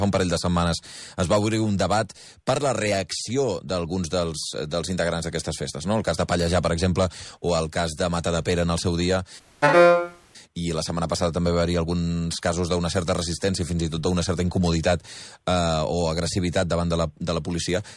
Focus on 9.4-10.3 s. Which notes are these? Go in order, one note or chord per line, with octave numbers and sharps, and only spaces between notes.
D3
C#4
F3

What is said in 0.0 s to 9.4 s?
fa un parell de setmanes es va obrir un debat per la reacció d'alguns dels, dels integrants d'aquestes festes. No? El cas de Pallejà, per exemple, o el cas de Mata de Pere en el seu dia,